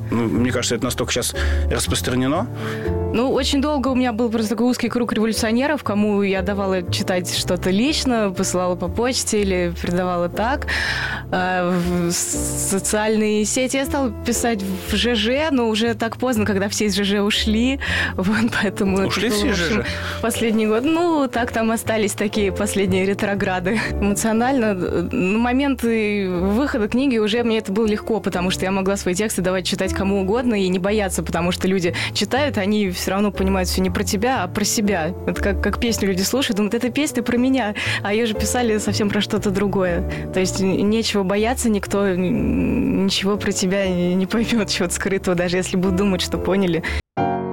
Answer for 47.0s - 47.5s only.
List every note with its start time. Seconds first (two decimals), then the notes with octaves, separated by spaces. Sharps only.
47.17 F#2 C#3 F#3 A#3 F5 G5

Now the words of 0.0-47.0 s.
Ну, мне кажется, это настолько сейчас распространено. Ну, очень долго у меня был просто такой узкий круг революционеров, кому я давала читать что-то лично, посылала по почте или передавала так. А, в социальные сети я стала писать в ЖЖ, но уже так поздно, когда все из ЖЖ ушли. Вот, поэтому ушли это все был, из в общем, ЖЖ? Последний год. Ну, так там остались такие последние ретрограды. Эмоционально, на момент выхода книги уже мне это было легко, потому что я могла свои тексты давать читать кому угодно и не бояться, потому что люди читают, они все равно понимают все не про тебя, а про себя. Это как, как песню люди слушают, думают, это песня про меня, а ее же писали совсем про что-то другое. То есть нечего бояться, никто ничего про тебя не поймет, чего-то скрытого, даже если будут думать, что поняли,